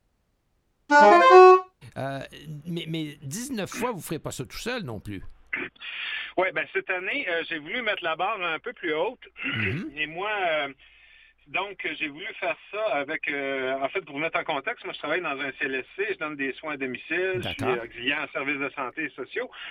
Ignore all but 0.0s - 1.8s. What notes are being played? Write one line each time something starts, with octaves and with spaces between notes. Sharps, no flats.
D4
G#3
F4
C5
F#4